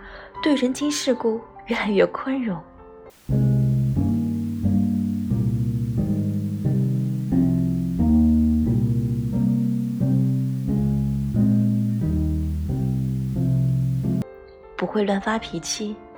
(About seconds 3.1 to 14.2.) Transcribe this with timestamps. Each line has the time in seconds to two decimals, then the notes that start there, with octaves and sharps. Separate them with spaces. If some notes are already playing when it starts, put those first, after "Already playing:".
3.29 C2 C3 D#3 G#3
3.96 G2 D#3 A#3 C#4
4.63 G2 G3 A#3
5.30 C2 A#2 G3 A#3
5.98 G#2 D#3 G3
6.64 C3 D#3 G3
7.31 C2 C3 F3 C4
7.99 D#2 D#3 A#3
8.66 C2 A#2 G3
9.33 C3 G3 A#3
10.00 C3 G3 C4
10.68 C#2 C#3 G#3
11.34 A#2 G#3 C4
12.01 D#2 D#3 G3
12.69 C2 C3 G3
13.36 C2 C3 F3
14.03 C3 F3 G#3